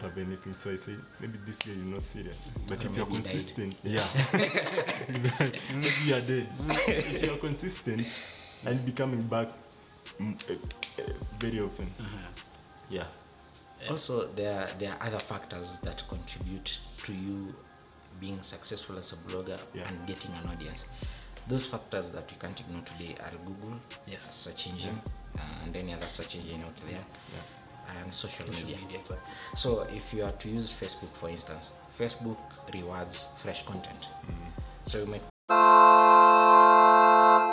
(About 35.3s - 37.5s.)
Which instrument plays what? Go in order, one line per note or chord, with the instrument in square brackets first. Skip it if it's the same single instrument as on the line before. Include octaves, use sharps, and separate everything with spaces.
[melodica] A3 F4 C5 E6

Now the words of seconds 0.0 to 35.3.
have anything, so I say maybe this year you're not serious. But if you're consistent, yeah, exactly. maybe you're dead. if you're consistent, I'll be coming back mm, eh, eh, very often. Uh-huh. Yeah, Also, there there are other factors that contribute to you being successful as a blogger Yeah. and getting an audience. Those factors that you can't ignore today are Google, Yes. search engine, uh, and any other search engine out there, and social, Social media. media, exactly. So, if you are to use Facebook, for instance, Facebook rewards fresh content. So you might